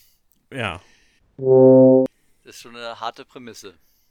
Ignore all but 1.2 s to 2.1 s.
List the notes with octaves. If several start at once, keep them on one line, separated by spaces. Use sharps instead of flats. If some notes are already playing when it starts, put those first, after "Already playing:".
C3